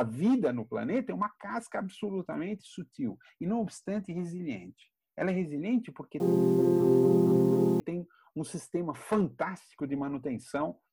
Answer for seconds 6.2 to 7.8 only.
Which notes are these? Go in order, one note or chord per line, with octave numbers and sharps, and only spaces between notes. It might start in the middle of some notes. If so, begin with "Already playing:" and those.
Already playing: C3 F3 G#3
C3
F3 G#3
C3
F3 G#3
C3
F3 G#3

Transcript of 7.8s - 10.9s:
tem um sistema fantástico de manutenção